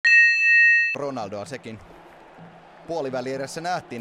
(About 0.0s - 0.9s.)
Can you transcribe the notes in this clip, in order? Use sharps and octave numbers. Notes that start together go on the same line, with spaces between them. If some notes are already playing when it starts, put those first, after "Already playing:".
A#6 E7